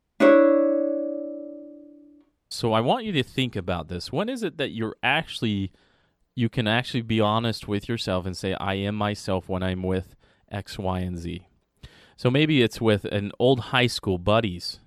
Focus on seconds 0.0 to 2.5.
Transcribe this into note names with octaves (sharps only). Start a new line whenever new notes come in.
D4 E4 C#5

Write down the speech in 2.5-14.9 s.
So I want you to think about this. When is it that you're actually you can actually be honest with yourself and say I am myself when I'm with X, Y, and Z. So maybe it's with an old high school buddies.